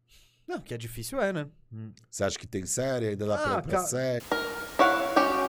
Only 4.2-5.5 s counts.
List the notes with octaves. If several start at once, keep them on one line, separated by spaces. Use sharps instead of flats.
A#4
E4 C#5 F5 F#5
C#4 F#4 G4 G5